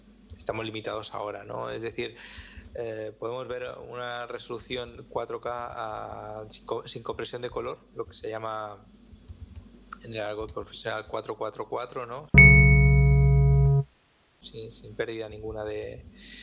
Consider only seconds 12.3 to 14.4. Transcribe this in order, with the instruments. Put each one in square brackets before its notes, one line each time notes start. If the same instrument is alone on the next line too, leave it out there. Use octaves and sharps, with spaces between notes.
[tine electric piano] B1 C#7 [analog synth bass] C#3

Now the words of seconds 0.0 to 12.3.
estamos limitados ahora, ¿no? Es decir, eh, podemos ver una resolución 4K sin, compresión de color, lo que se llama en el algo profesional 444, ¿no?